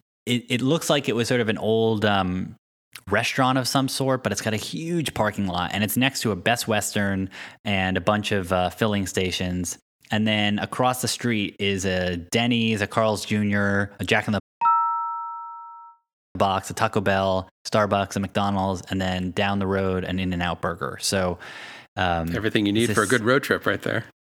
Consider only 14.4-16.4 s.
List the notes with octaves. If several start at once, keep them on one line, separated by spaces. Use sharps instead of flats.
A#5 E6